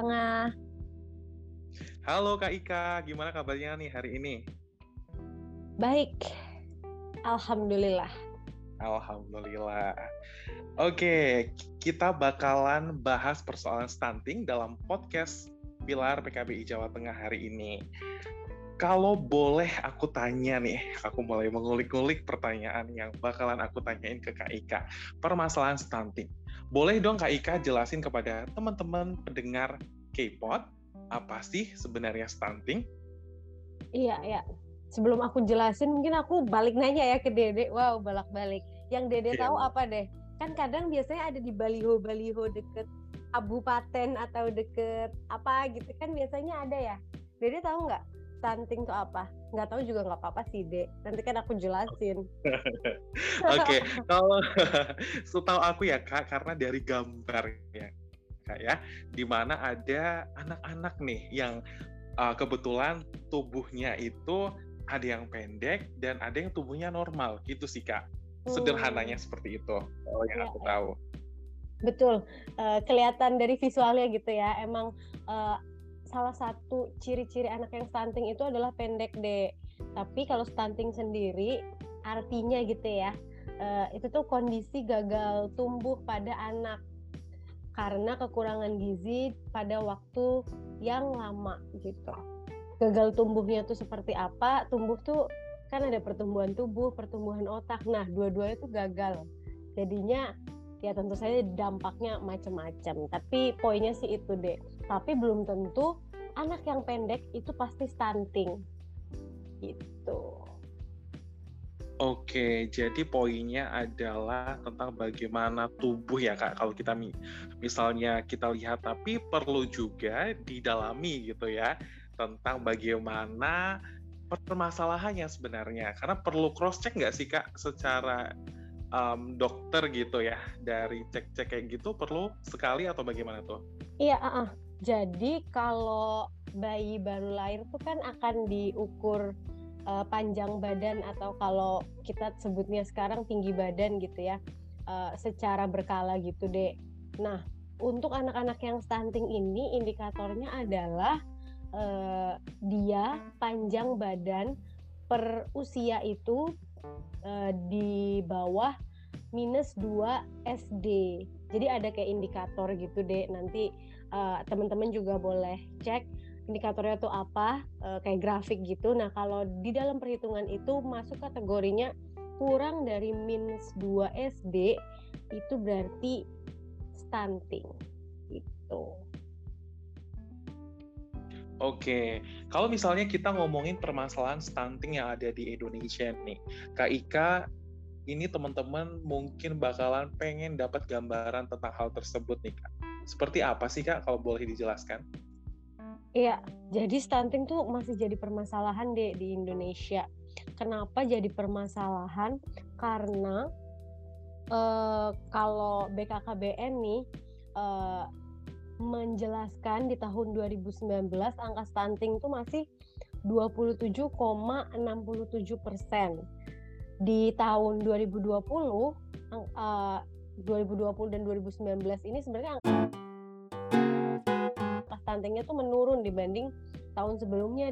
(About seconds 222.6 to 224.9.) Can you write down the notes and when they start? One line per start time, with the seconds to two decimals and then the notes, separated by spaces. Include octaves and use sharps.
222.64 E2 G#2 E3 A3 C#4 F4
222.93 G3
223.52 G2
223.71 C#3 A#3 C4 F#4 G#4
224.27 G#3 F#4 B4
224.56 G2 G#3